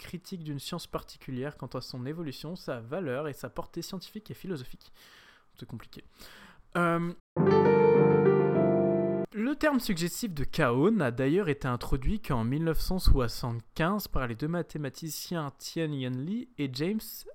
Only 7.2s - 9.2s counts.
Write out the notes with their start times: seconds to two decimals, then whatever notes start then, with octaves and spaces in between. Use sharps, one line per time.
7.36 G2 D3 F3
7.46 G4
7.51 A4
7.65 A#4
7.80 A4
7.95 G2 D3 F3 A4
8.10 A4
8.26 G4
8.40 F4
8.54 G2 D3 F3 E4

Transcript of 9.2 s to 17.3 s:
le terme suggestif de chaos n'a d'ailleurs été introduit qu'en 1975 par les deux mathématiciens Tien Yan Li et James